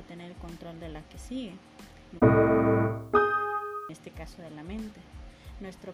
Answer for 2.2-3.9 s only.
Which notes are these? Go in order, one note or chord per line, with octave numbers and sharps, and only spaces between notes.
C2 A2 D#5
G#4 D#6 G6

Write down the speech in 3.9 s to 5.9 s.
este caso de la mente. Nuestro